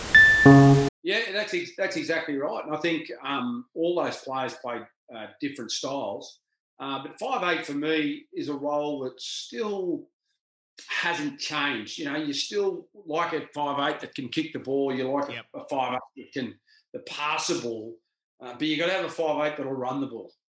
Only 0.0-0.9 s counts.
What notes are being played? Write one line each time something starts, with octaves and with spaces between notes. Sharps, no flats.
A6
C#3